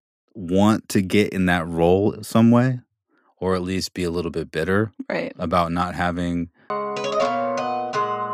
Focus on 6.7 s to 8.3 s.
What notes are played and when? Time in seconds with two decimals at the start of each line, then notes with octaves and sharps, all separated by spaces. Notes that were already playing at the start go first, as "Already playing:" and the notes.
Already playing: C#3 G#3 F#5
6.96 B4
7.04 C#5
7.12 D#5
7.20 G#3 B3 C#5 F5
7.25 A#2
7.57 D#5 F#5
7.93 A#2 G#3 F#5